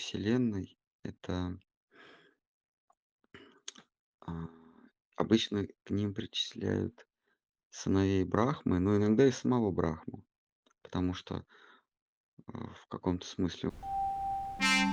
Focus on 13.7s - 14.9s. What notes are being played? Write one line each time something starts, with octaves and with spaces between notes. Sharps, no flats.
G5
G3 C4 C#4 A5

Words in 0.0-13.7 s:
Вселенной. Это а, обычно к ним причисляют сыновей Брахмы, но иногда и самого Брахму, потому что, а, в каком-то смысле